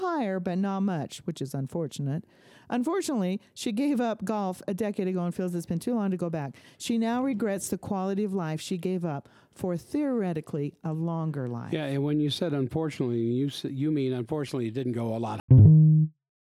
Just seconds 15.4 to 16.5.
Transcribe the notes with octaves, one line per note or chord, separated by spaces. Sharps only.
C3
G#2
D#3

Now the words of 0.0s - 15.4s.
higher, but not much, which is unfortunate. Unfortunately, she gave up golf a decade ago and feels it's been too long to go back. She now regrets the quality of life she gave up for theoretically a longer life. Yeah, and when you said unfortunately, you you mean unfortunately it didn't go a lot